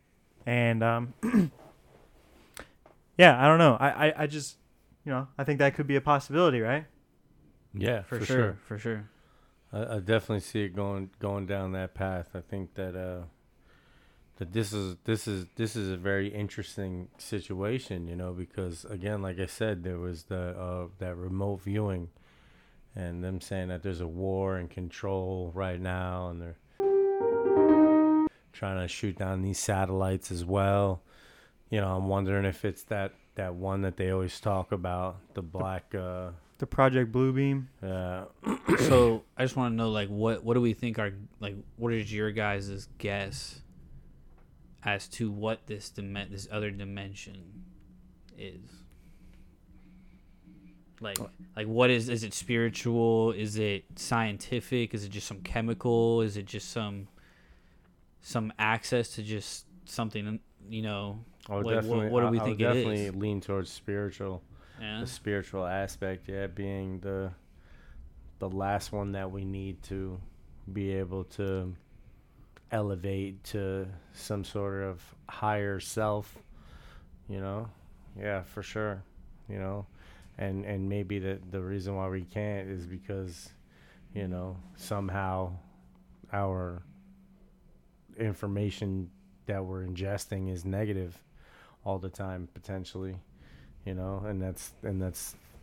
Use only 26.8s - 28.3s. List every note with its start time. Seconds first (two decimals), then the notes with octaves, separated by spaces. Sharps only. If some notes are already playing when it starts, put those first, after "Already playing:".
Already playing: G4
27.20 A#4
27.32 A#4
27.45 G4
27.56 D#4
27.69 D#4